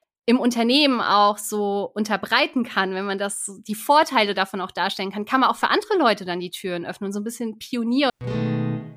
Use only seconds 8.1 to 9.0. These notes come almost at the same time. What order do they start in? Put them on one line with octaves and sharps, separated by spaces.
B2 F#3 G#3 A3 D#3